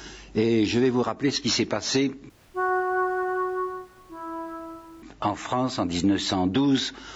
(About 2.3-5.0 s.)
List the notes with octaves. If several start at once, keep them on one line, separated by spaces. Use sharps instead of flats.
F#4
E4